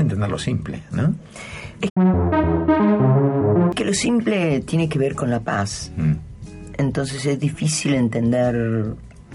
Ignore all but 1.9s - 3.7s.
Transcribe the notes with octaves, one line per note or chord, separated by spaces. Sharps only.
F#3
F2
D#4
E2
D#4
G#3
C3
C#3
G#2
F3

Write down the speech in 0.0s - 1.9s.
entender lo simple, ¿no? Es